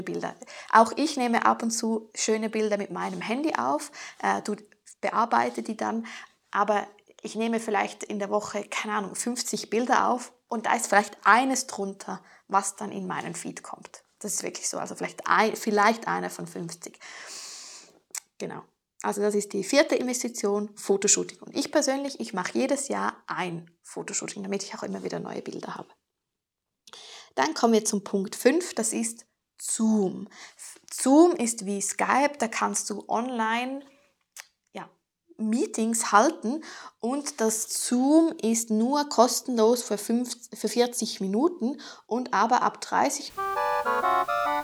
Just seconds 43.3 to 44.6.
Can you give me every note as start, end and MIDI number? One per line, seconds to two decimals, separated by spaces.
43.38 43.54 67
43.56 43.80 71
43.56 43.80 74
43.56 43.80 80
43.56 43.80 81
43.85 44.00 57
43.85 44.00 59
43.85 44.00 71
43.85 44.00 73
43.85 44.00 89
44.03 44.22 61
44.03 44.22 65
44.03 44.22 66
44.03 44.22 76
44.03 44.22 78
44.28 44.46 74
44.28 44.46 77
44.28 44.46 87
44.28 44.46 88
44.46 44.59 62
44.46 44.59 74
44.46 44.59 78
44.46 44.59 83